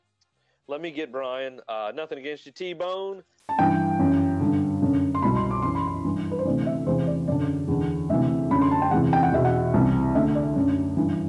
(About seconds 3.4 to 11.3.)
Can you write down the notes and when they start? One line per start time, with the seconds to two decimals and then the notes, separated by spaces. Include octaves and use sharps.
3.49 A5
3.59 G2 E3 G5
3.99 F#2 E3
4.41 G2 D3
4.82 F#2 D3
5.15 C6
5.22 B2 B5
5.25 C2
5.36 C6
5.51 D6
5.62 F#2 E3 C6
5.75 B5
5.87 C6
6.05 G2 E3
6.31 B4
6.39 C5
6.45 D2 C3 E3 D5
6.66 E5
6.86 E2 C3 E3 C5
7.07 D5
7.28 F#2 D3 D5
7.68 E2 D3
8.09 D2 C3 E3 E5
8.51 F#2 D3 B5
8.62 C6
8.71 A5
8.82 G5
8.91 E2 C3 E3 F#5
9.13 G5
9.23 F#5
9.33 E2 B2 E5
9.45 F#5
9.74 C2 C3 E3
10.15 D2 D3 E5
10.35 D5
10.56 F#2 D3
10.97 G2 E3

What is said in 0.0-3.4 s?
let me get Brian. Uh, nothing against you, T Bone.